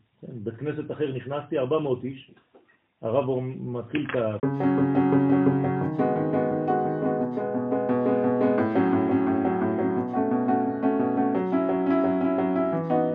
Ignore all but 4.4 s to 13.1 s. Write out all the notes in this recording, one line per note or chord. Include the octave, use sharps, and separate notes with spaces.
C#3
F#3 C#4
C#3
F#3 C#4
C#3
F#3 C#4
C#3
F#3 C#4
D#3
G#3 B3 F#4
D#3
G#3 B3 F#4
D#3
G#3 B3 F#4
D#3
G#3 B3 F#4
B2
G#3 B3
B2
G#3 B3
B2
G#3 B3
B2
G#3 B3
A2
F#3 C#4
A2
F#3 C#4
A2
F#3 C#4
A2
F#3 C#4
B2
A3 C#4 F#4
B2
A3 C#4 F#4
B2
A3 C#4 F#4
B2
A3 C#4 F#4
F#3
C#4 E4
F#3
C#4 E4
F#3
C#4 E4
F#3
C#4 E4
E3
B3 D#4 F#4